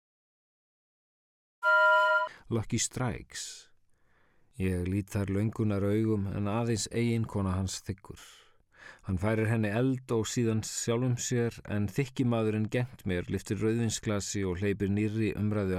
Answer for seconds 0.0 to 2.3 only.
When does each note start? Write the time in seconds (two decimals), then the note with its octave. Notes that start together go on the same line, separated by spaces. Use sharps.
1.64 D#5 B5 F6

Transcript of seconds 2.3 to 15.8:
Lucky Strikes. Ég lít þar löngunar augum en aðeins eiginkona hans þykkur. Hann færir henni eld og síðan sjálfum sér en þykkimaðurinn gengt mér, liftir rauðvinsklasi og hleypir nýri umræðu